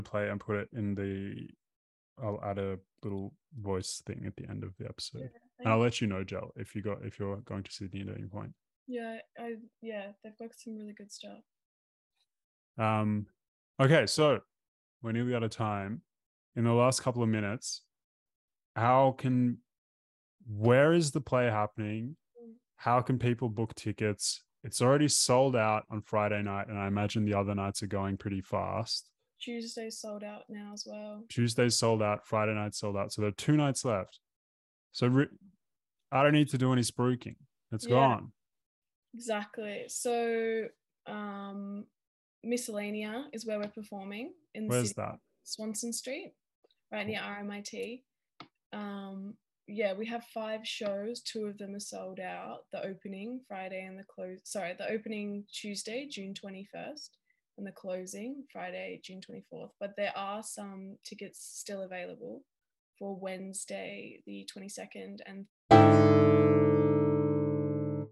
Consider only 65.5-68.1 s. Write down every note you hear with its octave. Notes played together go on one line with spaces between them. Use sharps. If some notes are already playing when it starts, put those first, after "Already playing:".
G#2 D3 D#4 E4 G5